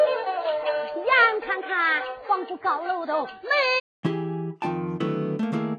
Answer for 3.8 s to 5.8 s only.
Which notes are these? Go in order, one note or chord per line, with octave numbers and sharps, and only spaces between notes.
E3 E4 G4 G#4
F2 D#3 G#3 F4 G5 A5
D3 D#3 F#3 A3 B3 E4
A3 A#3
D#3 A3 A#3 E4 G#4